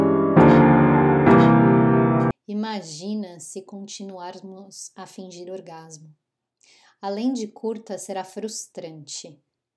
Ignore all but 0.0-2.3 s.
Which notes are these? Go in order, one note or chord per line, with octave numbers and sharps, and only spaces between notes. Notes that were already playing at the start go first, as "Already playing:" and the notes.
Already playing: G2 E3 G#3 C#4
D#2 D3 F3 A#3
C3 E3 G3 A#3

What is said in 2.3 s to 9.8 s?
imagina se continuarmos a fingir orgasmo. Além de curta, será frustrante.